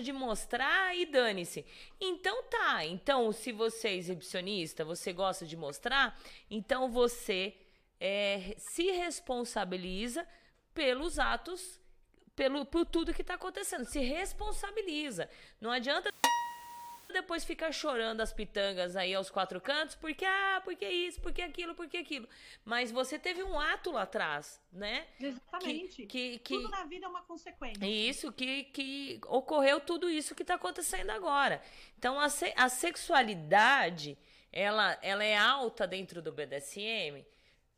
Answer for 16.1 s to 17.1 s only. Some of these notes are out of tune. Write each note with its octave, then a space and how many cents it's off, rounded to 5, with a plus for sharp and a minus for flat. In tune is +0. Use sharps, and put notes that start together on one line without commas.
A#5 +35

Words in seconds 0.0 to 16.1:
de mostrar e dane-se". Então tá. Então, se você é exibicionista, você gosta de mostrar, então você é, se responsabiliza pelos atos pelo, por tudo que tá acontecendo. Se responsabiliza. Não adianta